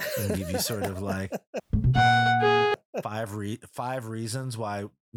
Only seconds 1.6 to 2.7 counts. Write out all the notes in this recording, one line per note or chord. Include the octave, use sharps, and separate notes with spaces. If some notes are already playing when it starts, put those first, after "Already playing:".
G#2
B2
A#2 F#5
G#4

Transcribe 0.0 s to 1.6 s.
and give you sort of like